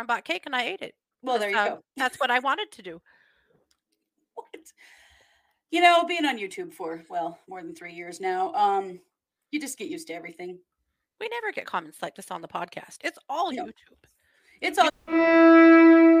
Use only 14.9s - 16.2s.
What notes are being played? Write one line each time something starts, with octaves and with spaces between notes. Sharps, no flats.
E4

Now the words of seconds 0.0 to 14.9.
and bought cake, and I ate it. Well, there you Um, go. That's what I wanted to do. What? You know, being on YouTube for well more than three years now, um, you just get used to everything. We never get comments like this on the podcast. It's all No, YouTube. It's all